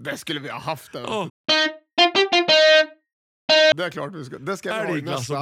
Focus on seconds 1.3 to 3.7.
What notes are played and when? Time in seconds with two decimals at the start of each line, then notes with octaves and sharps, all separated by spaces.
1.49 D#4
1.99 F4
2.16 G4
2.33 F4
2.49 D#4
3.50 D#4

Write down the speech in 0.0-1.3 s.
Det skulle vi ha haft. Det, Ja.